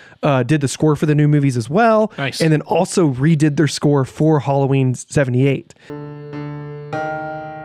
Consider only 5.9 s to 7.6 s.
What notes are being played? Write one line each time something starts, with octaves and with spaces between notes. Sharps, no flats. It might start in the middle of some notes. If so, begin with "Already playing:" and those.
Already playing: D3
D3
D#3